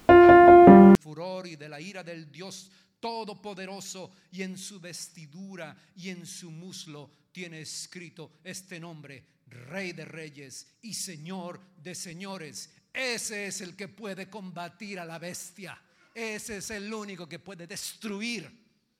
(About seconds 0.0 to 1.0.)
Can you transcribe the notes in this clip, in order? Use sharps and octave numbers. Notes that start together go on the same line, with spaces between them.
F4
F4
F4
G3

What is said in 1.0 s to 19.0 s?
furor y de la ira del Dios Todopoderoso y en su vestidura y en su muslo tiene escrito este nombre, Rey de Reyes y Señor de Señores. Ese es el que puede combatir a la bestia. Ese es el único que puede destruir